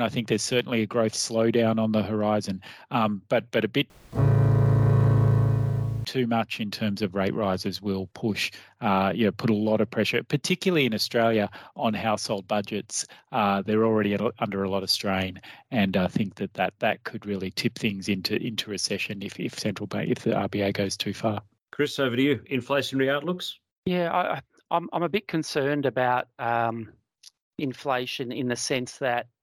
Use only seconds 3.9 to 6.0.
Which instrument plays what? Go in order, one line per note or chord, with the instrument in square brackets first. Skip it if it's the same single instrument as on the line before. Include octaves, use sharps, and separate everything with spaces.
[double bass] A1 C#3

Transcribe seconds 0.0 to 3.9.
I think there's certainly a growth slowdown on the horizon, um, but but a bit